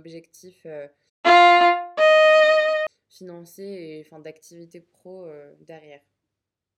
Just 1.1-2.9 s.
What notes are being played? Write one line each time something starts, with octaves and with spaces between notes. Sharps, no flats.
F4
D#5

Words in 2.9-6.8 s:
financier et enfin, d'activité pro euh, derrière?